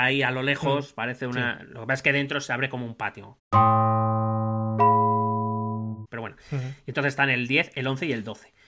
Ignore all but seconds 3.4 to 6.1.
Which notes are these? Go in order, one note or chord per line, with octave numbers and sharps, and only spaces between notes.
A2 G5 C6 D#6
G#4 F5 B5